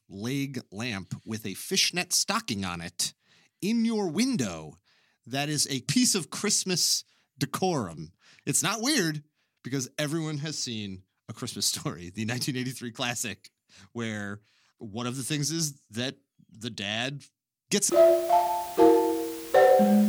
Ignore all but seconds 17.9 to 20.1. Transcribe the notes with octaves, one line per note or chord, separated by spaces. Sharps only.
F4 D5 E5
F5 A5
E4 F#4 A#4 F5 A5
G4 B4 C5 D5 F#5
G#3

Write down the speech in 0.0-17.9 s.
leg lamp with a fishnet stocking on it in your window, that is a piece of Christmas decorum. It's not weird because everyone has seen A Christmas Story, the 1983 classic, where one of the things is that the dad gets